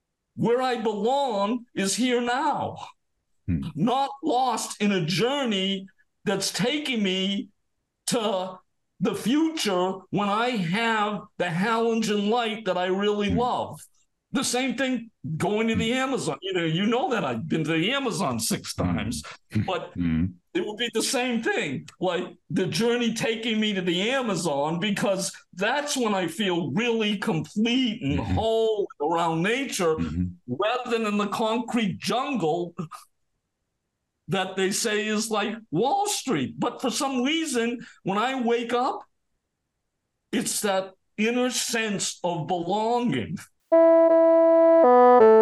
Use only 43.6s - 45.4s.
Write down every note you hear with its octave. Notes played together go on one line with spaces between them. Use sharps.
E4
E4
B3
A3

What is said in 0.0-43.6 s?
where I belong is here now, hmm. not lost in a journey that's taking me to the future when I have the halogen light that I really mm. love. The same thing going to the Amazon. You know, you know that I've been to the Amazon six hmm. times, but mm. it would be the same thing. Like the journey taking me to the Amazon, because that's when I feel really complete and mm-hmm. whole around nature, mm-hmm. rather than in the concrete jungle that they say is like Wall Street. But for some reason, when I wake up, it's that inner sense of belonging,